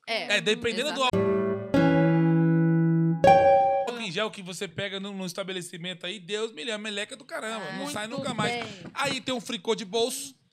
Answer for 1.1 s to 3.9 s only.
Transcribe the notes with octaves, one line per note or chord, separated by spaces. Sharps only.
A2 G3
E3 C#4
C#5 G5